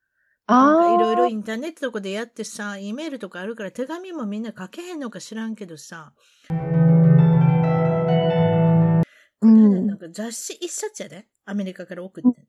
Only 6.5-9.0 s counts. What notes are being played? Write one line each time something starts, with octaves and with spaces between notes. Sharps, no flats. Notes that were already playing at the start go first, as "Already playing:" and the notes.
Already playing: E3 G5
C#3
C#3
G3
C#3
B2 A5
B2
G5
F#3
F#3 E5
B2
E5
F#3
E3 F#5
E3
A5
A2
G3
G3
E3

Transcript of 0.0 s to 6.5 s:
なんかいろいろインターネットとかでやってさ、E メールとかあるから手紙もみんな書けへんのか知らんけどさ、